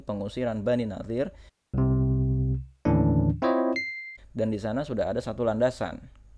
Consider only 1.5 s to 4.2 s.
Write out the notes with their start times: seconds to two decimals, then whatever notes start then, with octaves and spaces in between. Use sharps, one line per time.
1.74 C2 C3
2.85 D#2 A2 D3 E3 C#4 D4
3.42 C4 E4 F4 C5 C#5 D#5
3.76 C7